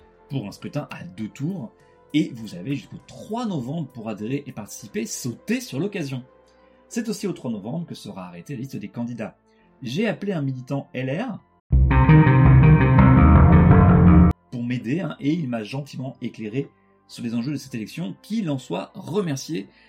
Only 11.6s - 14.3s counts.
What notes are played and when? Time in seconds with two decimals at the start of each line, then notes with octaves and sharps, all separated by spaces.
11.72 C2
11.90 C3
12.09 D#3
12.26 C3
12.45 C2
12.62 D#3
12.80 C3
12.98 C2
13.16 D#2
13.34 F1
13.52 D3
13.70 F1
13.88 F1
14.06 D#2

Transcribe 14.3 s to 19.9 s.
pour m'aider hein, et il m'a gentiment éclairé sur les enjeux de cette élection, qu'il en soit remercié.